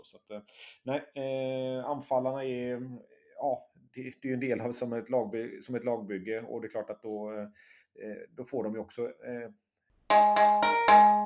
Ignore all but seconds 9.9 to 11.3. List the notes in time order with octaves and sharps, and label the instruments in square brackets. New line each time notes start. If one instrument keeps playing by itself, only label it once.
[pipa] G#3
G#3
A#4
G#3